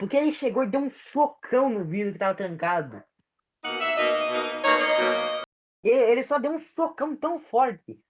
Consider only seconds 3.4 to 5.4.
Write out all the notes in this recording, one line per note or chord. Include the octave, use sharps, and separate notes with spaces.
B2 A#3 D#4 F#5
E5
B2 A#3 D#4 D#5
B2 A#3 D#4
B2 A#3 D#4 C#5
D#5
B2 F#3 A#3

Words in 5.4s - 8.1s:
Ele só deu um socão tão forte.